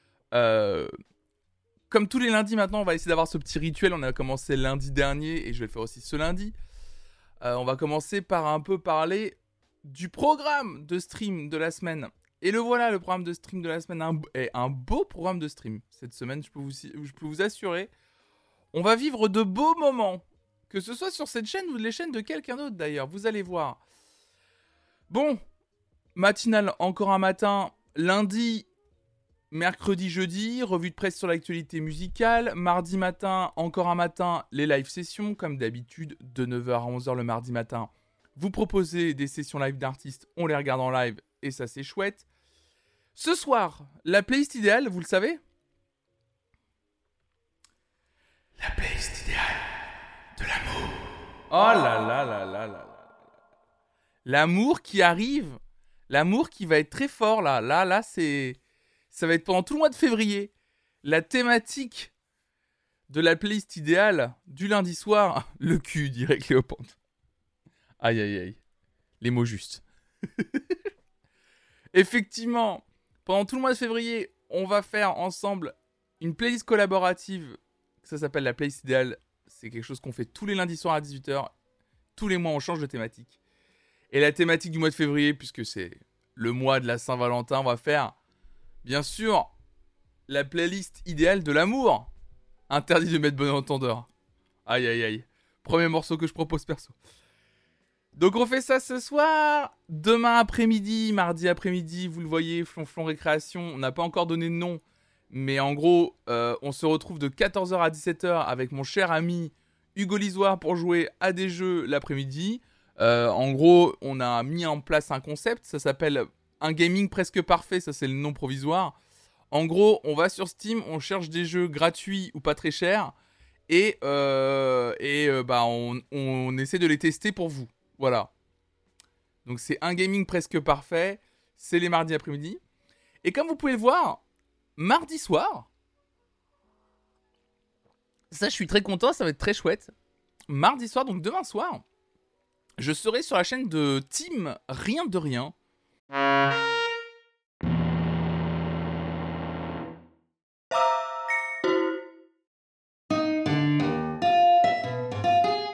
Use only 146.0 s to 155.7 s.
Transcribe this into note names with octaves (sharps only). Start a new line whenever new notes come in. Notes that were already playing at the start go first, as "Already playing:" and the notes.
C#3
A#4
E2 A#2
C5 E5 F5 A#5 D6 E6
A#6 C#7
E4 F#4 C5
D#4
D3
D#2
F4
E5
B2
G#2
F4
G#4